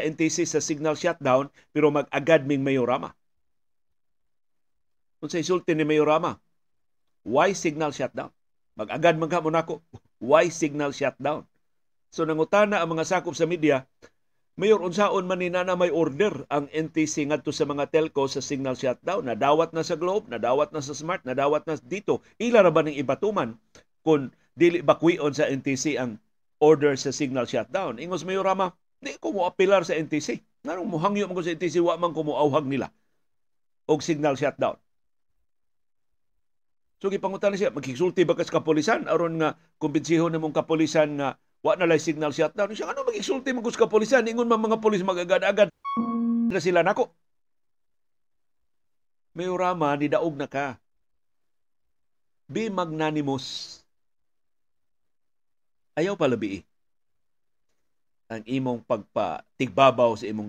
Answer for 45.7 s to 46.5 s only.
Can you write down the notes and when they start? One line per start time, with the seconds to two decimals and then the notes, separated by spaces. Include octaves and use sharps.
45.85 C#6
45.97 A#3